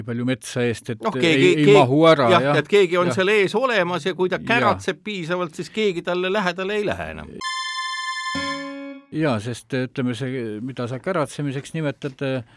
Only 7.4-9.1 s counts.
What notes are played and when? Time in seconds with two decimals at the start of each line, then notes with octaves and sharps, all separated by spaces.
7.41 C6 A6
8.35 C#4